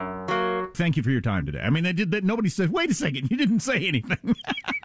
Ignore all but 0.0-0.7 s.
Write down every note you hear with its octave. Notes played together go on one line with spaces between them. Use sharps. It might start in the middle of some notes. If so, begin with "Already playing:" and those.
Already playing: F#2
F#3 A#3